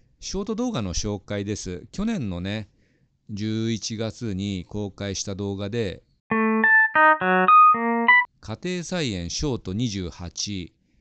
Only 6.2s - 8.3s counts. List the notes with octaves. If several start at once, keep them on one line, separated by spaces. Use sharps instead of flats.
A3
A5
D#4
F#3
D#6
A#3
B5